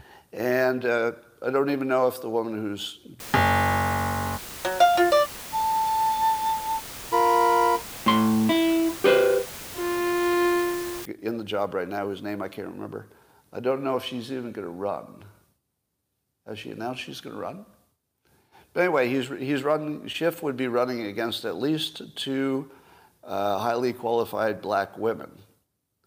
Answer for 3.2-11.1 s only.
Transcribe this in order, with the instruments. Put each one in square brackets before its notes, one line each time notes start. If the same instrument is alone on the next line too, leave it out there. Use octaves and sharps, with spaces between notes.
[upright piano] F#1
[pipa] F#3
F5
F4
D5
[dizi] A5
[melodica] F4 A#4 B5
[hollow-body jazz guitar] A2 C6
E4
G4 A4 B4 C5
[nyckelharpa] F4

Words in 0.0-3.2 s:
And uh, I don't even know if the woman who's